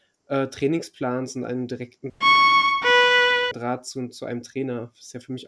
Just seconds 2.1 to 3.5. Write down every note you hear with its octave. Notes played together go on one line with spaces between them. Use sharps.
C#6
B4